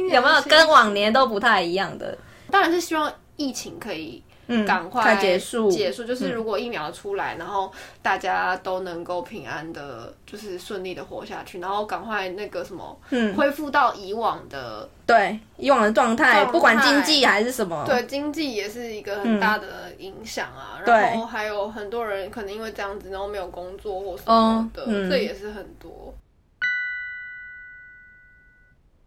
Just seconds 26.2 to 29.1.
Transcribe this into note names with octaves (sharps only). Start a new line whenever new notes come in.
F#6 B6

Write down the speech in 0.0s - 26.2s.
有没有跟往年都不太一样的？当然是希望疫情可以。嗯赶快快结束。结束就是如果疫苗出来，然后大家都能够平安的，就是顺利的活下去，然后赶快那个什么，嗯。恢复到以往的，对，以往的状态，不管经济还是什么，对经济也是一个很大的影响啊。对然后还有很多人可能因为这样子，然后没有工作或什么的，这也是很多。